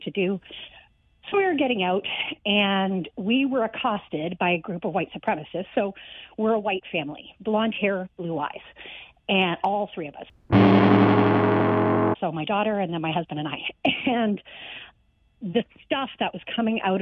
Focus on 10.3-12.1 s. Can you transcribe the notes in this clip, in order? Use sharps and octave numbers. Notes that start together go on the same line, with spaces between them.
A2 G3 D4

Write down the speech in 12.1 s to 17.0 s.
So my daughter and then my husband and I. And the stuff that was coming out